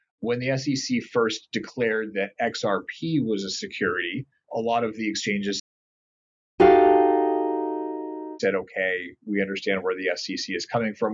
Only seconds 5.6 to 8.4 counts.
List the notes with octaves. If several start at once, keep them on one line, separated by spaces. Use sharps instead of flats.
D#4 F#4 G4 A4 F5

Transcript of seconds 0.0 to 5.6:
When the SEC first declared that XRP was a security, a lot of the exchanges